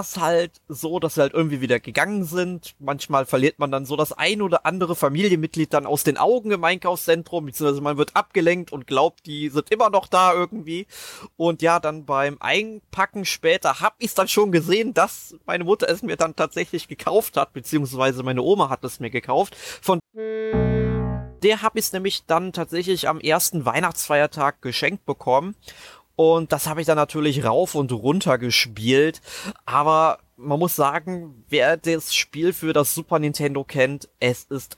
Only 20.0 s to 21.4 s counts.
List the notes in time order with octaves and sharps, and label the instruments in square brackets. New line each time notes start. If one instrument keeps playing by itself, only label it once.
[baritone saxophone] A3
[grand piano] B1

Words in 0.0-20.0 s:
es halt so, dass sie halt irgendwie wieder gegangen sind. Manchmal verliert man dann so das ein oder andere Familienmitglied dann aus den Augen im Einkaufszentrum, beziehungsweise man wird abgelenkt und glaubt, die sind immer noch da irgendwie. Und ja, dann beim Einpacken später hab ich dann schon gesehen, dass meine Mutter es mir dann tatsächlich gekauft hat, beziehungsweise meine Oma hat es mir gekauft. Von